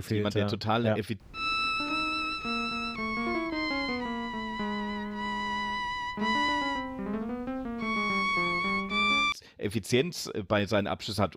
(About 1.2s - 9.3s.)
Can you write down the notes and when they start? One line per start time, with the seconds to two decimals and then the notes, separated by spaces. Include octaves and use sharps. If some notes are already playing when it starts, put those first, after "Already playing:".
1.36 E6
1.80 D4
1.90 D#4 E6
2.44 A#3 E6
2.71 A#3
2.98 A3 C#6
3.17 A#3
3.27 F4
3.35 E4
3.52 D#4 C6
3.70 C#4
3.89 B3
4.05 A#3 B5
4.33 A3
4.59 G#3
5.13 B5
6.17 G#3
6.21 A3 B5
6.35 D4
6.48 D4
6.61 C#4
6.75 C4
6.99 G3
7.06 G#3
7.13 A3
7.21 A#3
7.29 B3
7.47 C4
7.65 A#3
7.82 A3 C#6
7.96 G#3
8.10 G3
8.37 F3
8.64 G3
8.91 G#3 D6
9.10 C#4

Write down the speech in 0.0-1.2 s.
gefehlt Jemand, der ja. total ja.